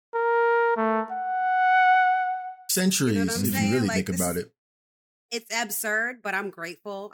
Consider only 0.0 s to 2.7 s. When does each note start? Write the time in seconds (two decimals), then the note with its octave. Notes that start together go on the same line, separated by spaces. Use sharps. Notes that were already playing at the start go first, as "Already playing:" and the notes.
0.15 A#4
0.77 A3
1.12 F#5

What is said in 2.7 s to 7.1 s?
centuries You know what I'm if saying? you really Like, think this about it It's absurd, but I'm grateful.